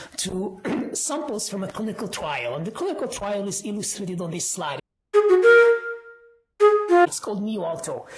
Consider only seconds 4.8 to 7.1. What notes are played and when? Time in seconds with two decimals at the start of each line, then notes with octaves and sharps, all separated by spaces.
5.14 G#4
5.29 F#4
5.43 A#4
6.60 G#4
6.89 F4